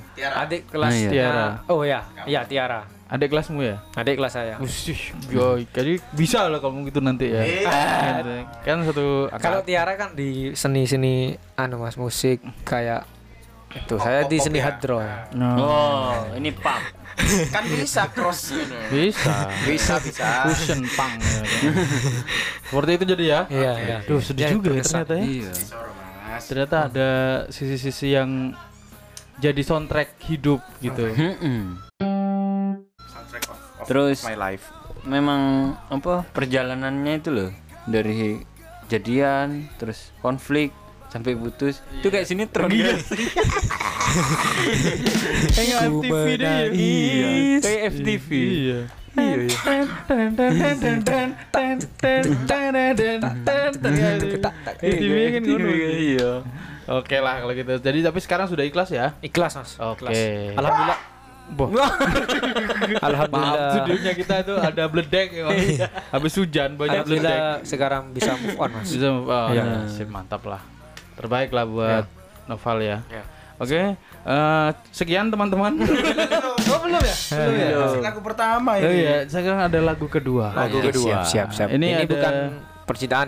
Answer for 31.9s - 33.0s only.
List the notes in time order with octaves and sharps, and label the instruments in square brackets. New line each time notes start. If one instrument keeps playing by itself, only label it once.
[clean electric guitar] G3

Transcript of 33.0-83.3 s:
Of, Terus- my life. Memang apa perjalanannya itu loh dari jadian terus konflik sampai putus. Itu kayak sinetron Iya kan? Kayak FTV deh. Iya, kayak FTV. Iya. Iya, iya. Kan. Iya. Oke lah kalau gitu. Jadi tapi sekarang sudah ikhlas ya? Ikhlas mas. Oke. Ikhlas. Alhamdulillah. Boh. Alhamdulillah. Maaf studionya kita tuh ada bledek ya. Habis hujan banyak bledek. Alhamdulillah sekarang bisa move on mas. Bisa oh, Iya. ya, sip, mantap lah. Terbaik lah buat Noval ya. Ya. Oke, eh, sekian teman-teman. Oh belum ya? Belum ya? Iya. Masih lagu pertama Oh ini. iya, sekarang ada lagu kedua. Lagu kedua. Siap siap siap. Ini Ini, ada- bukan percintaan